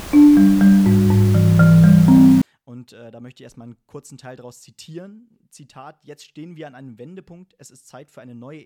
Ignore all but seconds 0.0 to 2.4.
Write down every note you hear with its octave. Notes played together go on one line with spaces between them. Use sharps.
D4
G3
G3
G#2
G#2
E3
E3
G3
C4